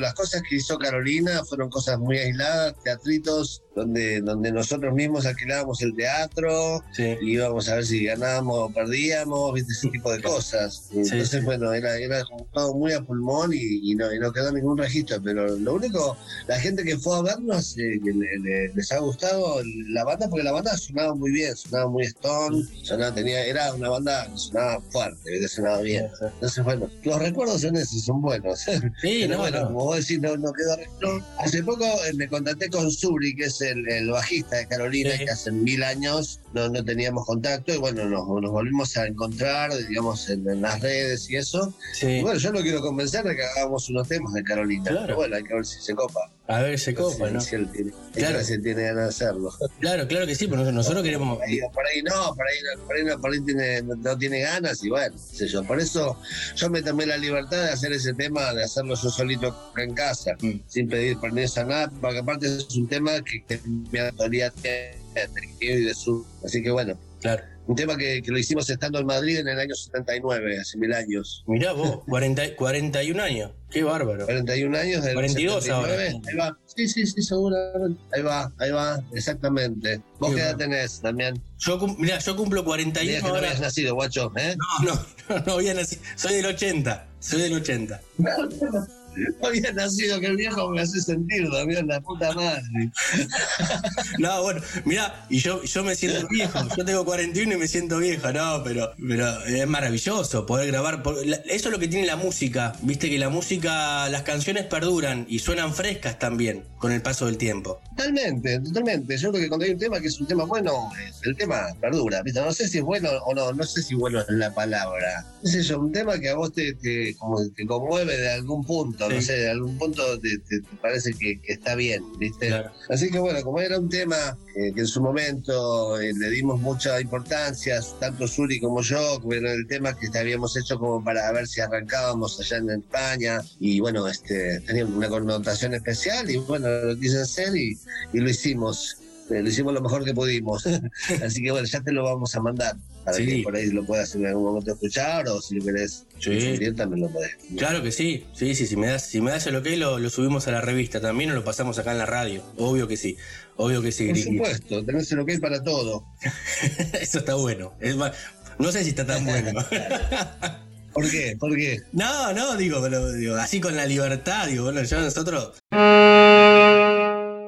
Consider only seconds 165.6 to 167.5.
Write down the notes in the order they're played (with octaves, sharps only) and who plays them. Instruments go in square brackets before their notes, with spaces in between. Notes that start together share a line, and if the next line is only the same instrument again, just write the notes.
[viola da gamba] G#3